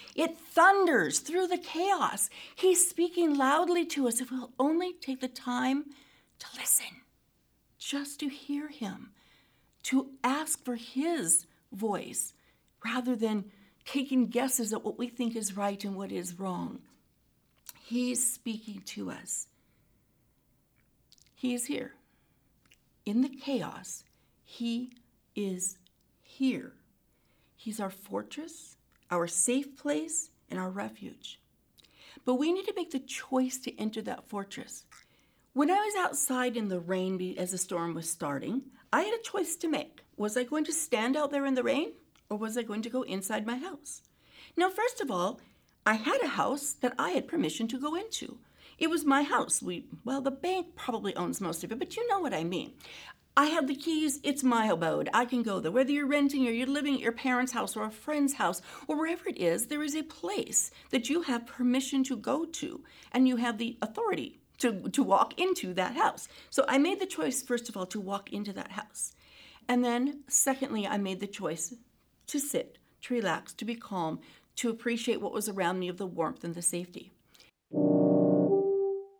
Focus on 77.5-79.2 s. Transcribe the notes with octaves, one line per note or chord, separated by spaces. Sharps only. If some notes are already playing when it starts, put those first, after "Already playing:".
C3 D#3 F3 F#3 D4
G4